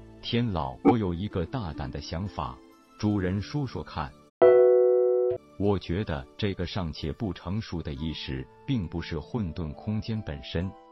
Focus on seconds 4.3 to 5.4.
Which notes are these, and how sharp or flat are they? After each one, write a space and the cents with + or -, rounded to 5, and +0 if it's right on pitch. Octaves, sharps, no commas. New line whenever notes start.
F#4 +0 B4 +0 E5 +0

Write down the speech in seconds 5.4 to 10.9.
我觉得这个尚且不成熟的意识，并不是混沌空间本身。